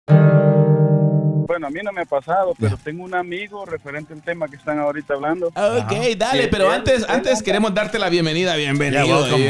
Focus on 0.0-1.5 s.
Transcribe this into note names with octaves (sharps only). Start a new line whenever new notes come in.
D3 D#3 G3